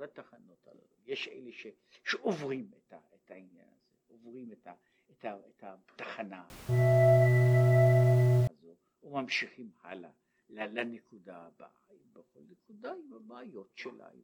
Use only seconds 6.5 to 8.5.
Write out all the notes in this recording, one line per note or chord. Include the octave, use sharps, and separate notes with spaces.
B2 E5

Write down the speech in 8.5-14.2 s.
הזו, וממשיכים הלאה לנקודה הבאה, בכל נקודה עם הבעיות שלה, עם